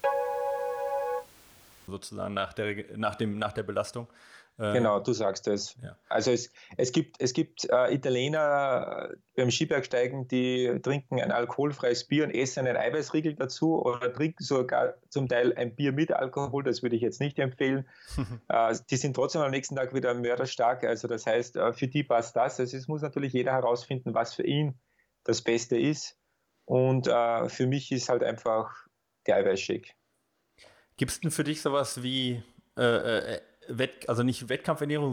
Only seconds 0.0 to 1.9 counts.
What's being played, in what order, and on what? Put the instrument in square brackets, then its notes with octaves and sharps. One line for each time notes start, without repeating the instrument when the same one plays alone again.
[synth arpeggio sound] B4 C#5 G#5